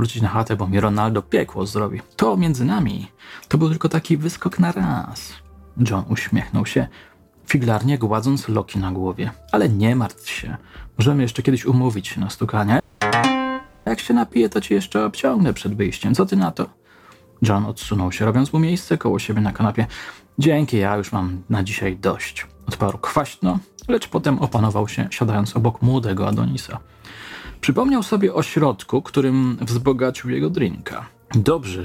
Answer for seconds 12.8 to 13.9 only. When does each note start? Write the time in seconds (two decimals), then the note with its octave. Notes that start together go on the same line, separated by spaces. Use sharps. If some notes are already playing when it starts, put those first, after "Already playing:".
13.01 G#2
13.13 A#2
13.24 C4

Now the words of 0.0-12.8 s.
wrócić na chatę, bo mi Ronaldo piekło zrobi. To między nami. To był tylko taki wyskok na raz. John uśmiechnął się, figlarnie gładząc Loki na głowie. Ale nie martw się. Możemy jeszcze kiedyś umówić się na stukania.